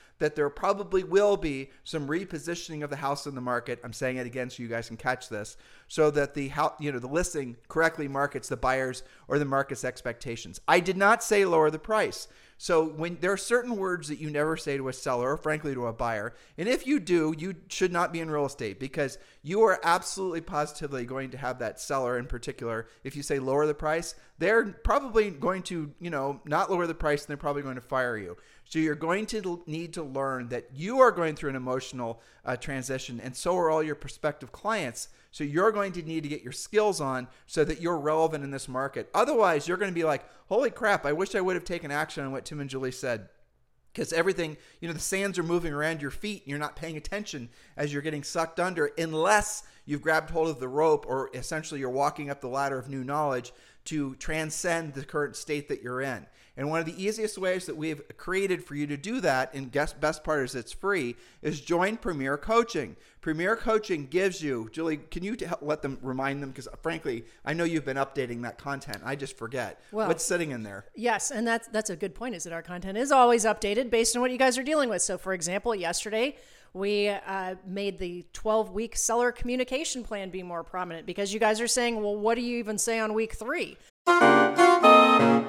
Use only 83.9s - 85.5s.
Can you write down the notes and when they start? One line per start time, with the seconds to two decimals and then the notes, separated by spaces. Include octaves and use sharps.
84.08 F4
84.21 C#3 A#3 D4 F4 G4 F#5
84.58 F4 F#4
84.83 A#3 C4 A4 D#5
85.19 A#2 C#3